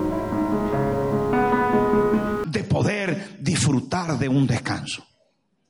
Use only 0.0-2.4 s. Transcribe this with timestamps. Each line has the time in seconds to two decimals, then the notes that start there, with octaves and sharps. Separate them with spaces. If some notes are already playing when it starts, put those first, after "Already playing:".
Already playing: G#2 F#3
0.12 E4
0.32 G#2
0.52 G#3
0.72 C#3
0.93 C#3
1.12 G#3
1.33 B3
1.52 B3
1.73 G#3
1.93 G#3
2.14 G#3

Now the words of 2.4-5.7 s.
de poder disfrutar de un descanso.